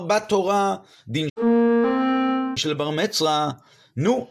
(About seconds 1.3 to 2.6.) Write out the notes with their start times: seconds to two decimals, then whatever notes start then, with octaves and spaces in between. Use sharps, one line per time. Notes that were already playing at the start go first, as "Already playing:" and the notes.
1.38 A#3
1.84 C4